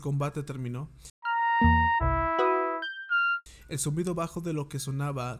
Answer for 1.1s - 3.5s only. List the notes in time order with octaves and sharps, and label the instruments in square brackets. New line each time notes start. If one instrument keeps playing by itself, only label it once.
[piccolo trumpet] A#5 [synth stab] F6
[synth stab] E2 A#3
[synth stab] G1 C2 [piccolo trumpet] E4
[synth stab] F#4 B4 D#6
G6
[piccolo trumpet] F6